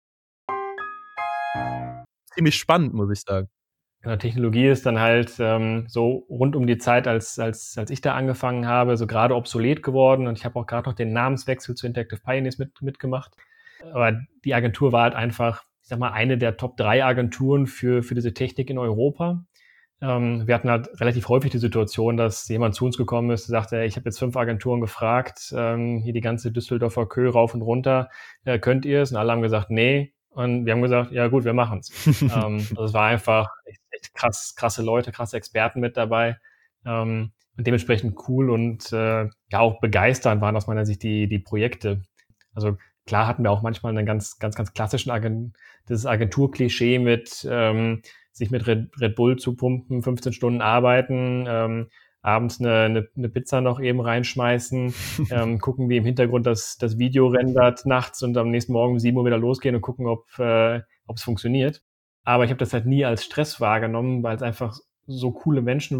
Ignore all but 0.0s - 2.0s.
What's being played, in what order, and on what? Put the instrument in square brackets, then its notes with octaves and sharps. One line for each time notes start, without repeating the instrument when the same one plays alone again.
[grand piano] G4 C6
D#6 G#6
[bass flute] F5 [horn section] G#5 [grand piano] C6 D#6 C7
[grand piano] B1